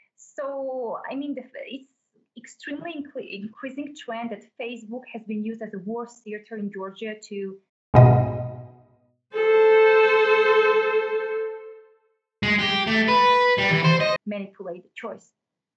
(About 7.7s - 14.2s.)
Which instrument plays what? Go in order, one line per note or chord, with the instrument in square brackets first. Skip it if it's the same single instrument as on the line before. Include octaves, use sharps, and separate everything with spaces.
[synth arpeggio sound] G#2 B2 D#5
[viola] A4 C5
[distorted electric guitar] G#3
G4
A3
B4
G3
E3
C5
D#5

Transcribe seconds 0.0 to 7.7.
So, I mean, the, it's extremely increasing trend that Facebook has been used as a war theater in Georgia to